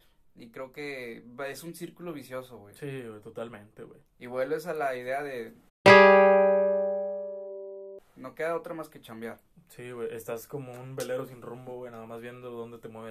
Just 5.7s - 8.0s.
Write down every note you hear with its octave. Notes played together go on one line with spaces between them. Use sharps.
G3 G4 G#4